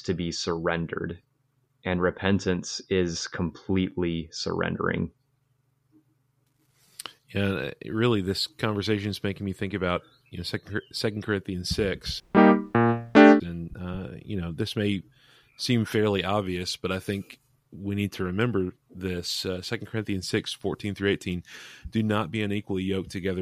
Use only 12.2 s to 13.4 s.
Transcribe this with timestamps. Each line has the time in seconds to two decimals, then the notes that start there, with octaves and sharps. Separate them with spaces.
12.35 G3 A#3 D#4 G4
12.75 A#2
13.15 A3 D4 G4